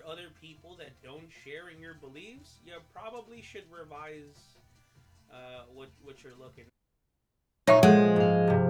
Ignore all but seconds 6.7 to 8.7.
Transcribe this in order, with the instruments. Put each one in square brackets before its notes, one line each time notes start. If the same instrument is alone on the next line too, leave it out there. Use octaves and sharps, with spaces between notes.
[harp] A#2 G#5 [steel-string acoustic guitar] D#4 [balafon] C#5 E5 C#6
[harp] F3 G#4 [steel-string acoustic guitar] G#3 [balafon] A4 F#5
[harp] G#2 F5
G2 C3